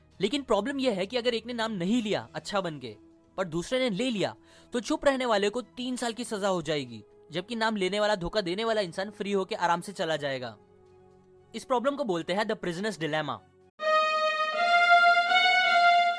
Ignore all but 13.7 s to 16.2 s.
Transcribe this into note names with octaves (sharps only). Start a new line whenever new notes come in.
D#5
F5
F#5
F5